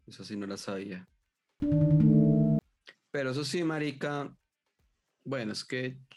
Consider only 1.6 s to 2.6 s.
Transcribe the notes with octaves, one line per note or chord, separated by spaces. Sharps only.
D4
D#3
D3
D#3
A3